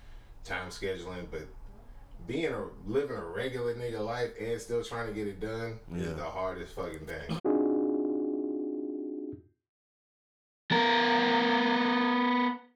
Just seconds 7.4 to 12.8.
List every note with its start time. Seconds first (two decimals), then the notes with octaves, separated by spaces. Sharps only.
7.45 C4 D4 D#4 F4 F#4 G#4
10.71 B3 A#4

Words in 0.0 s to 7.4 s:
time scheduling, but being a living a regular nigga life and still trying to get it done Yeah. is the hardest fucking thing.